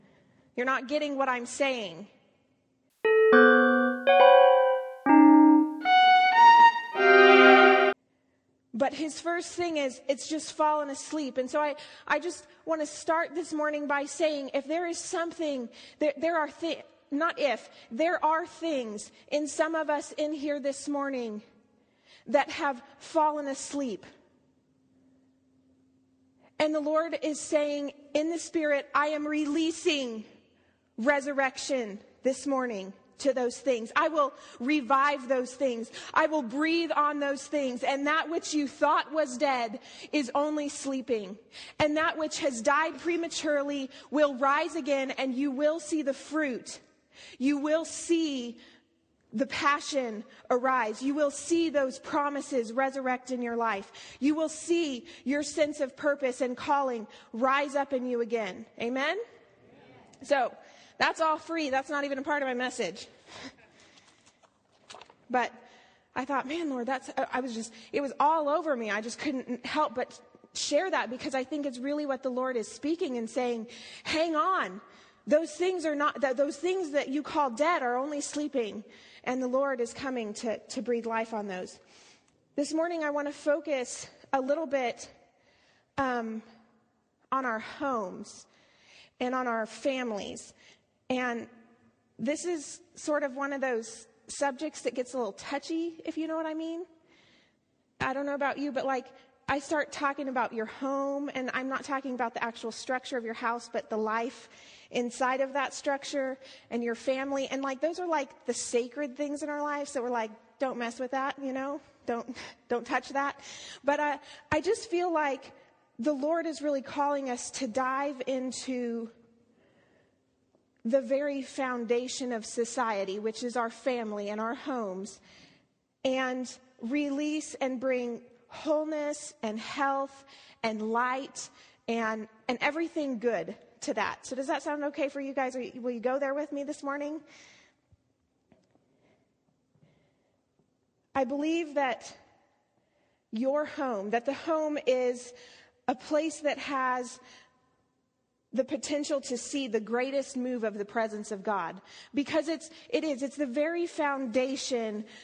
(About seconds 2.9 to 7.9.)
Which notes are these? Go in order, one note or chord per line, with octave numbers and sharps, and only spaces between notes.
A4
B3 C5 D6 F#6 G6
C#5 F#5
C5 G5 B5
C#4 D#4
F#5
A#5
C4 F#4 G4 D#5 F5 G5